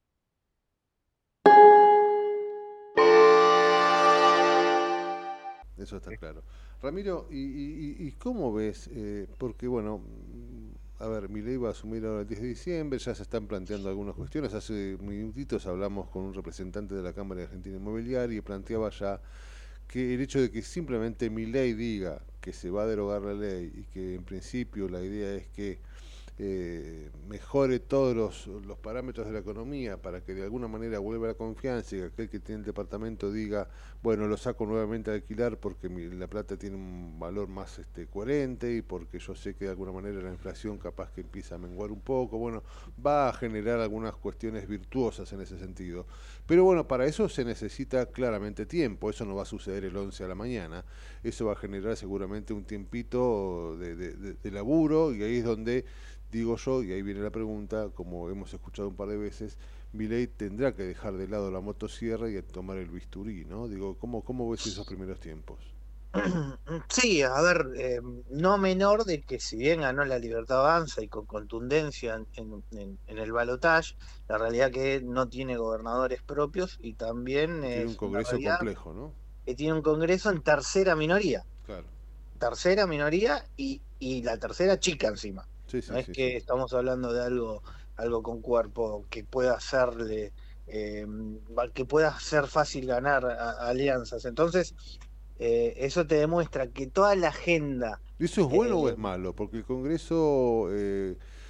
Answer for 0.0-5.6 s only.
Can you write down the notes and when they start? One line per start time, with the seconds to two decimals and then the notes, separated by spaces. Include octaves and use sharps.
1.46 G#4
2.97 F3 D4 A4 D5 G5 C6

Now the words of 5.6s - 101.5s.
Eso está claro. Ramiro, ¿y, y- y- cómo ves? Eh, porque, bueno, mm, a ver, Milei va a asumir ahora el 10 de diciembre, ya se están planteando algunas cuestiones. Hace minutitos hablamos con un representante de la Cámara de Argentina Inmobiliaria y planteaba ya que el hecho de que simplemente Milei diga que se va a derogar la ley y que en principio la idea es que eh, mejore todos los, los parámetros de la economía para que de alguna manera vuelva la confianza y que aquel que tiene el departamento diga, bueno, lo saco nuevamente a alquilar porque mi- la plata tiene un valor más este, coherente y porque yo sé que de alguna manera la inflación capaz que empieza a menguar un poco, bueno, va a generar algunas cuestiones virtuosas en ese sentido. Pero bueno, para eso se necesita claramente tiempo, eso no va a suceder el 11 a la mañana, eso va a generar seguramente un tiempito de, de- de- de laburo y ahí es donde digo yo, y ahí viene la pregunta, como hemos escuchado un par de veces, Milei tendrá que dejar de lado la motosierra y tomar el bisturí, ¿no? Digo, ¿cómo, cómo ves esos primeros tiempos? Sí, a ver, eh, no menor de que si bien ganó la Libertad Avanza y con contundencia en, en- en- en el balotaje, la realidad que no tiene gobernadores propios y también Tiene es un congreso complejo, ¿no? que tiene un congreso en tercera minoría, Claro. tercera minoría y, y la tercera chica encima. Sí, sí, no es sí, que estamos hablando de algo, algo con cuerpo que pueda hacerle, eh, que pueda hacer fácil ganar a- alianzas. Entonces, eh, eso te demuestra que toda la agenda ¿Y ¿Eso es bueno o Eh, es malo? Porque el Congreso, eh,